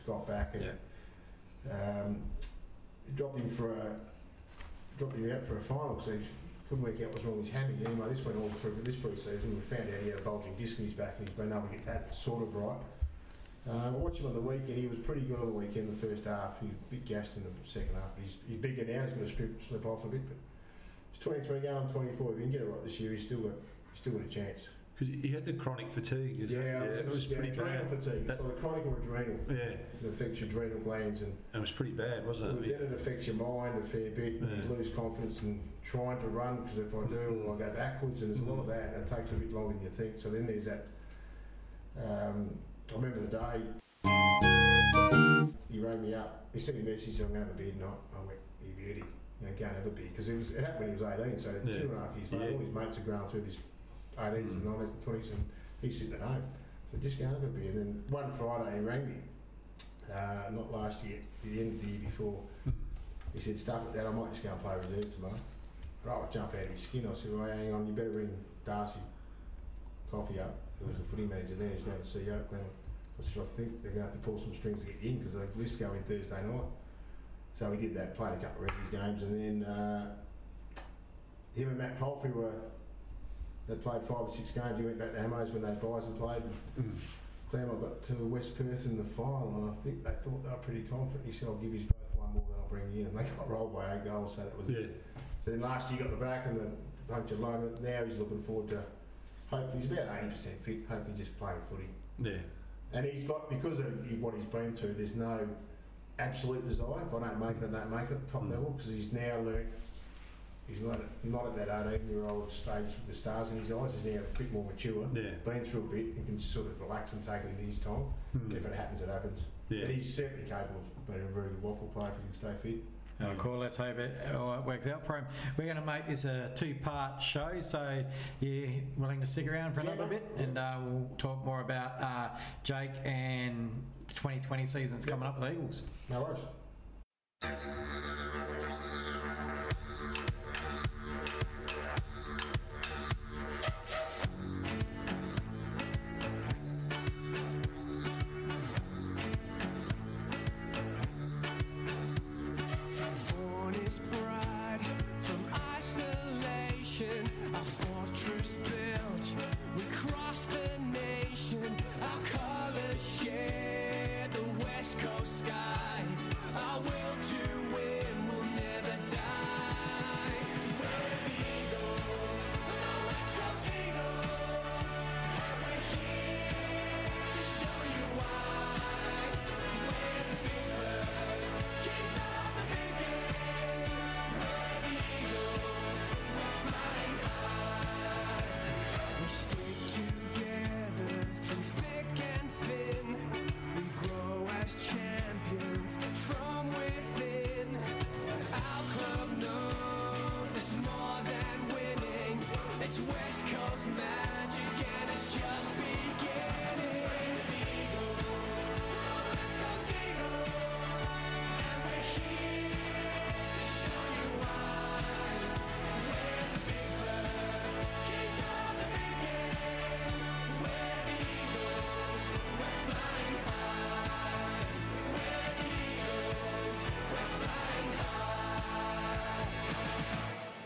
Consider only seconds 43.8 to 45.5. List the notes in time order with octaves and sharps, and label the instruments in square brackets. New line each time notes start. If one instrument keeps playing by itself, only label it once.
[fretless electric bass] G2 [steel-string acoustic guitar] C#3 G#3 G#5 [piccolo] C6
[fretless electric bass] C#2 G#2 [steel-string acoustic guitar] F#4 A#4 B4 [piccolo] G#5
[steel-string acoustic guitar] D#4 B4 [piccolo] D6
[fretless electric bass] D3 D#3 [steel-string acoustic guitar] A#3 G4 [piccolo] F6